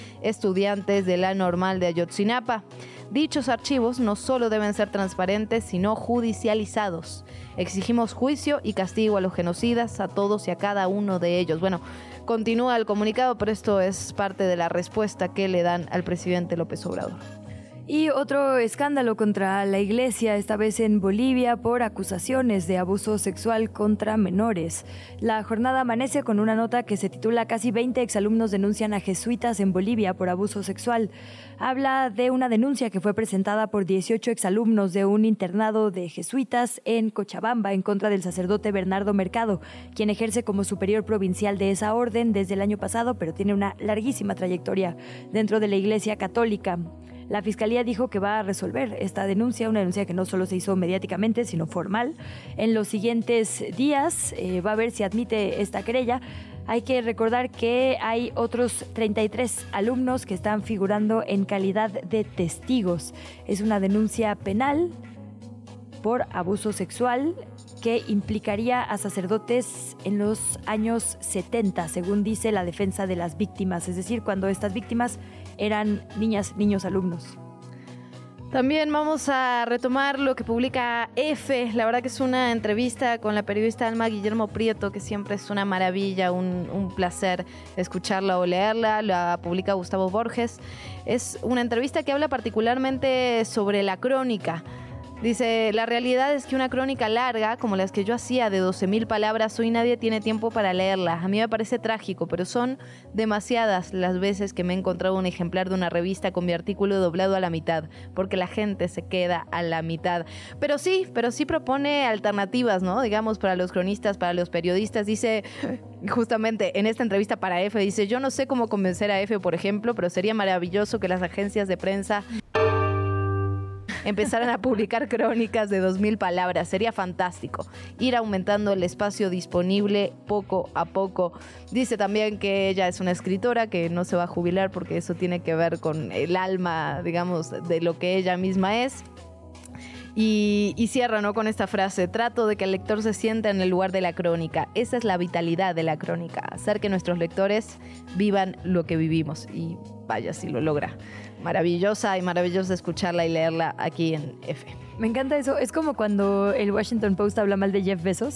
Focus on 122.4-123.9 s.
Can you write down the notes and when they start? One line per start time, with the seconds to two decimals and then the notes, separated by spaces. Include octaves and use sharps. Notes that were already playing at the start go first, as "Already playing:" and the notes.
122.55 G2 G4 A4 D#5 D6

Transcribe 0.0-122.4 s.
estudiantes de la normal de Ayotzinapa. Dichos archivos no solo deben ser transparentes, sino judicializados. Exigimos juicio y castigo a los genocidas, a todos y a cada uno de ellos. Bueno, Continúa el comunicado, pero esto es parte de la respuesta que le dan al presidente López Obrador. Y otro escándalo contra la iglesia, esta vez en Bolivia, por acusaciones de abuso sexual contra menores. La jornada amanece con una nota que se titula Casi 20 exalumnos denuncian a jesuitas en Bolivia por abuso sexual. Habla de una denuncia que fue presentada por 18 exalumnos de un internado de jesuitas en Cochabamba en contra del sacerdote Bernardo Mercado, quien ejerce como superior provincial de esa orden desde el año pasado, pero tiene una larguísima trayectoria dentro de la Iglesia Católica. La Fiscalía dijo que va a resolver esta denuncia, una denuncia que no solo se hizo mediáticamente, sino formal. En los siguientes días eh, va a ver si admite esta querella. Hay que recordar que hay otros 33 alumnos que están figurando en calidad de testigos. Es una denuncia penal por abuso sexual que implicaría a sacerdotes en los años 70, según dice la defensa de las víctimas, es decir, cuando estas víctimas eran niñas, niños, alumnos. También vamos a retomar lo que publica F. La verdad que es una entrevista con la periodista Alma Guillermo Prieto, que siempre es una maravilla, un, un, placer escucharla o leerla. La publica Gustavo Borges. Es una entrevista que habla particularmente sobre la crónica Dice, la realidad es que una crónica larga, como las que yo hacía de 12.000 palabras, hoy nadie tiene tiempo para leerla. A mí me parece trágico, pero son demasiadas las veces que me he encontrado un ejemplar de una revista con mi artículo doblado a la mitad, porque la gente se queda a la mitad. Pero sí, pero sí propone alternativas, ¿no? Digamos, para los cronistas, para los periodistas. Dice, justamente en esta entrevista para F, dice, yo no sé cómo convencer a F, por ejemplo, pero sería maravilloso que las agencias de prensa